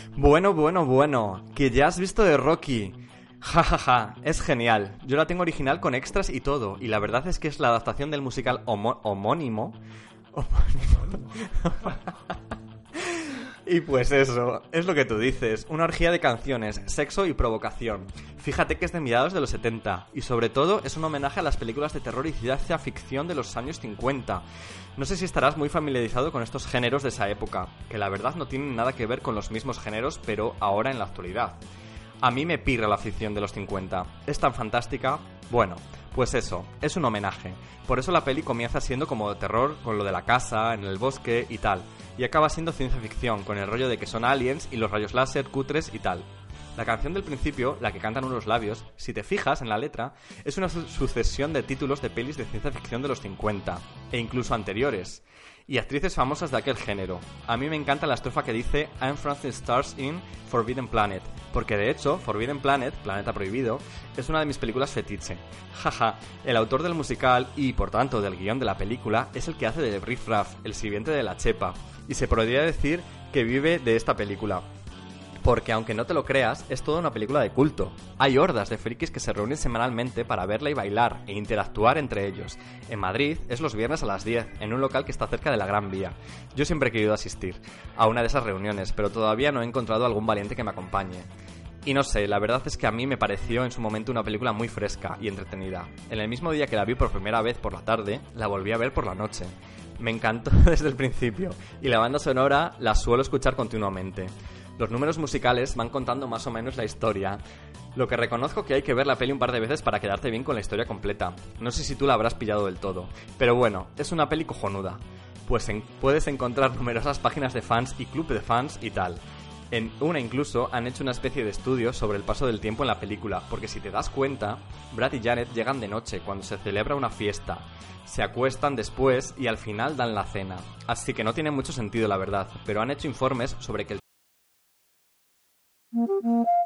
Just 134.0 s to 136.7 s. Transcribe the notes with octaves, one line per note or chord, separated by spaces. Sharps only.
A#3
G4
A#3
F5